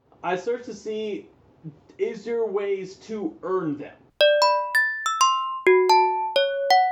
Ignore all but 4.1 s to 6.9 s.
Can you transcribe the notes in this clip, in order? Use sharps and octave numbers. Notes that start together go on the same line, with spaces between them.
D5
B5
A6
E6
C6
F#4
A5
C#5
F#5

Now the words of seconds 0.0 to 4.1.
I searched to see is there ways to earn them.